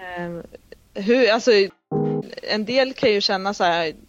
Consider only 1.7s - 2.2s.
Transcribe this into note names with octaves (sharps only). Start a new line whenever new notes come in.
D#3 G#3 B3